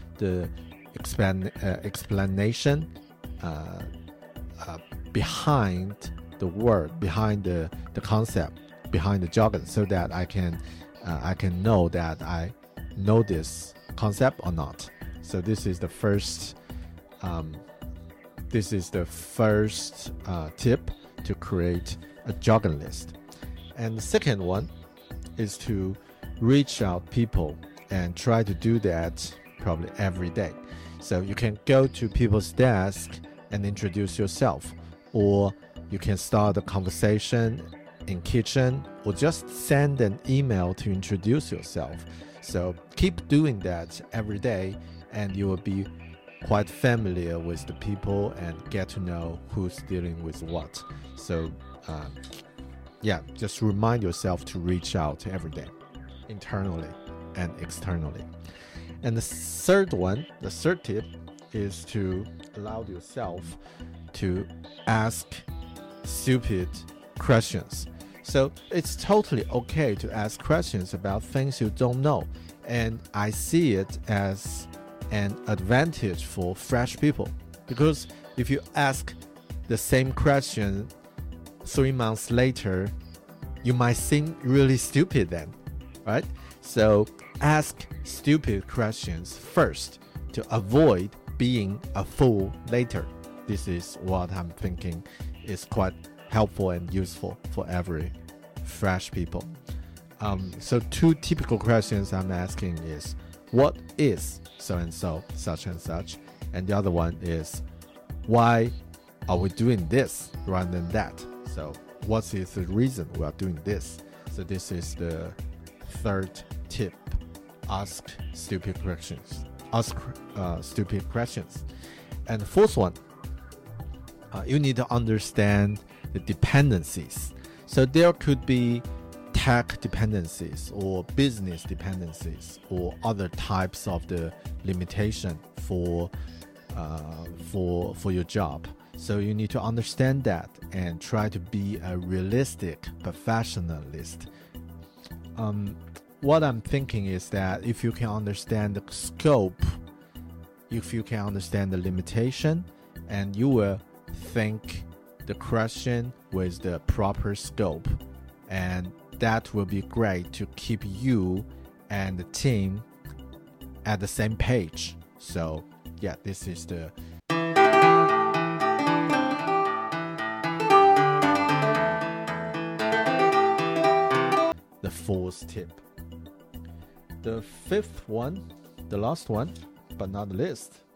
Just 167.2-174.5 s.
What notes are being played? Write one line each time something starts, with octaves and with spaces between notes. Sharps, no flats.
E3
A2 G4
E4
G4
E3
A2
E3
A2 G4
D4
E3
D4
A2 C4
D4
E3
G4
A2
E3
A2
E3
A4
G2 G4
D3
G2 D4
D4
D3 C4
A3
E2
E3
E2
E3
A2 A3
A3
E3 C4
G4
A2 G4
E3
E4
E2 G4
C3 E3
G4
E4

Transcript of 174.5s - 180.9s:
the fourth tip. The fifth one, the last one, but not the least,